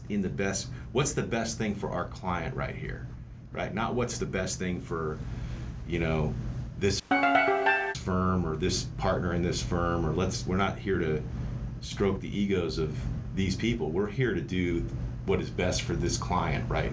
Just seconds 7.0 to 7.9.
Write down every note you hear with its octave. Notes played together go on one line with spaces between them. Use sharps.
C#4 F#5
F5
E5 F#5
G4
G5 A5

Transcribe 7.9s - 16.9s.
firm or this partner in this firm or let's we're not here to stroke the egos of these people. We're here to do what is best for this client right